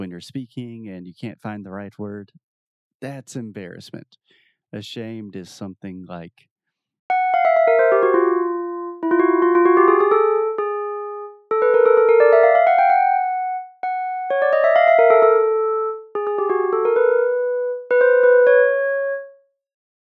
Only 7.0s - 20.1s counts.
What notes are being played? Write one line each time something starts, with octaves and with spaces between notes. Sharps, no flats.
F#5
F5
E5
E5
A#4
C5
G4
F#4
F4
E4
F4
F#4
F4
F4
F#4
G4
G#4
G#4
A4
G#4
A4
B4
A#4
A4
A4
A#4
D5
E5
F5
F5
F#5
G5
F#5
F#5
C#5
D5
D#5
E5
F5
E5
A#4
A4
A4
G#4
G#4
G4
F#4
A4
A#4
B4
B4
C5
B4
C#5